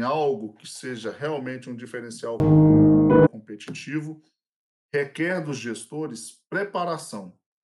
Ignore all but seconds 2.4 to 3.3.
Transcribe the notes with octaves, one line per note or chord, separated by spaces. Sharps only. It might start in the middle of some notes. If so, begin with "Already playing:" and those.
Already playing: G#1 D#3 G#4
G#2
D#3 B4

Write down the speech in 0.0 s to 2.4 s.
algo que seja realmente um diferencial